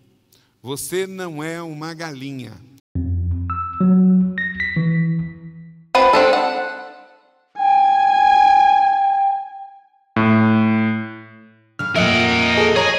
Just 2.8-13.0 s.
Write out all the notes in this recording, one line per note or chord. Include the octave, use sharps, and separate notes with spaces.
F2
E6
F#3
A#6
B6
E3
C4 F4 B4 F#5
C4 D4 A4
F#5
G5 G#5
A2
C#3 F5 F6
F2 A#2 A#4 D#5 E5 F#5
G#4 A4 D#5
G#4 C#5 G#5 A#5 G#6